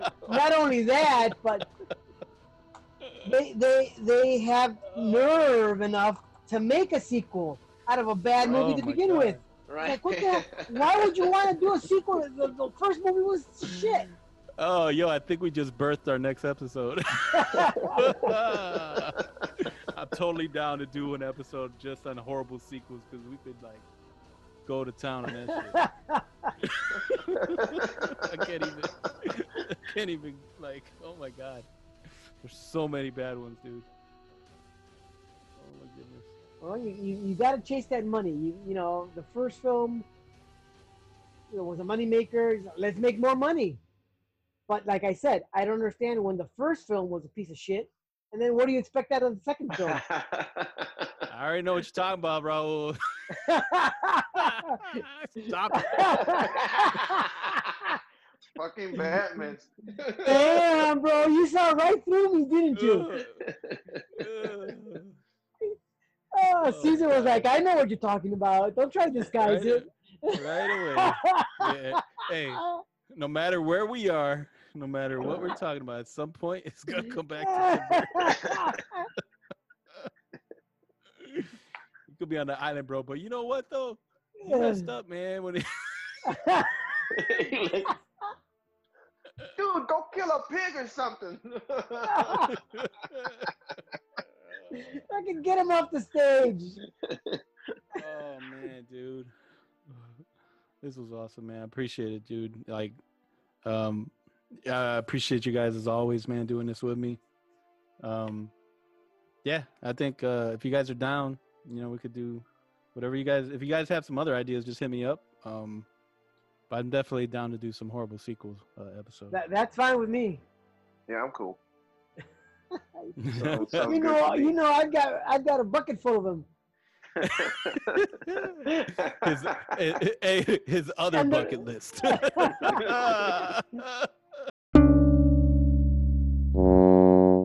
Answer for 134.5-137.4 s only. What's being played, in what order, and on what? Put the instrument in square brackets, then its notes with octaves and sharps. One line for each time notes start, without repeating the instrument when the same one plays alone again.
[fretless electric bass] C#2 C#4 D4
[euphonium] F#2